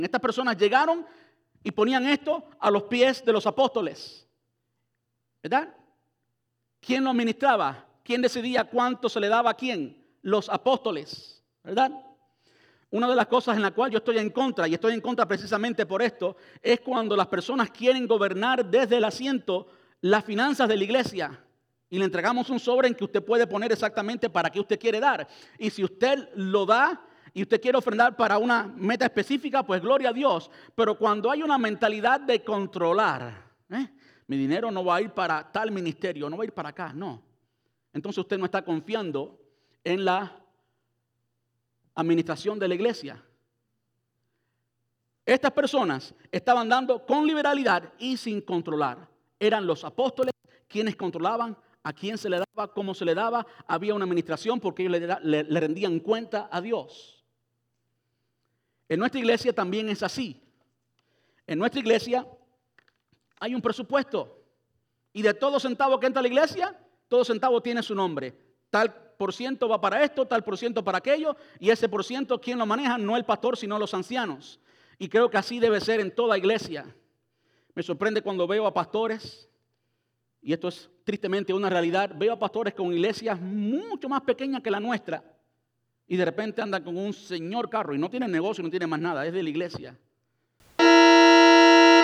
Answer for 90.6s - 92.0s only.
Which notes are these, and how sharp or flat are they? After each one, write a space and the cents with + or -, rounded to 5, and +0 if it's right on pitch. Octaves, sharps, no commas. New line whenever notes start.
E4 +20 A#4 +0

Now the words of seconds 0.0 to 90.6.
estas personas llegaron y ponían esto a los pies de los apóstoles. ¿Verdad? ¿Quién lo administraba? ¿Quién decidía cuánto se le daba a quién? Los apóstoles. ¿Verdad? Una de las cosas en la cual yo estoy en contra, y estoy en contra precisamente por esto, es cuando las personas quieren gobernar desde el asiento las finanzas de la iglesia. Y le entregamos un sobre en que usted puede poner exactamente para qué usted quiere dar. Y si usted lo da y usted quiere ofrendar para una meta específica, pues gloria a Dios. Pero cuando hay una mentalidad de controlar, ¿eh? mi dinero no va a ir para tal ministerio, no va a ir para acá, no. Entonces usted no está confiando en la administración de la iglesia. Estas personas estaban dando con liberalidad y sin controlar. Eran los apóstoles quienes controlaban a quién se le daba, cómo se le daba. Había una administración porque ellos le, rendían cuenta a Dios. En nuestra iglesia también es así. En nuestra iglesia hay un presupuesto. Y de todo centavo que entra a la iglesia, todo centavo tiene su nombre. Tal por ciento va para esto, tal por ciento para aquello, y ese por ciento, ¿quién lo maneja? No el pastor, sino los ancianos. Y creo que así debe ser en toda iglesia. Me sorprende cuando veo a pastores, y esto es tristemente una realidad, veo a pastores con iglesias mucho más pequeñas que la nuestra, y de repente andan con un señor carro y no tienen negocio, no tienen más nada, es de la iglesia.